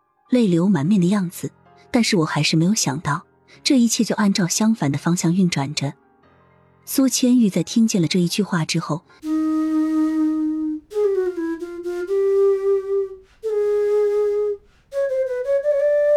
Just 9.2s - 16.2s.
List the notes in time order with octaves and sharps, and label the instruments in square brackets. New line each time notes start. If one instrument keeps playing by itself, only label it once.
[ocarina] D#4
G#4
G4
F#4
F4
E4
F4
F4
G4
A4
G#4
C#5
C5
B4
C#5
D5
C#5
D5